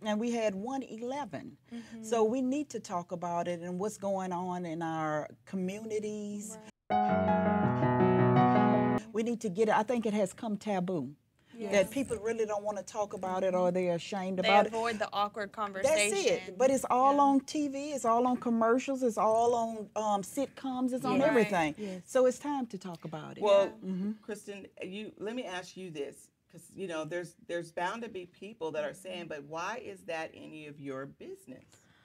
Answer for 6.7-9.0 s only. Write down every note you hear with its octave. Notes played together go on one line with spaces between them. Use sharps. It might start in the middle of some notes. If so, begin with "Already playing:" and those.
G#3 F#5
F#2
F#2 G#5
G#3
B2
B2
F#3
B2
B2 F#5
G#3
G#3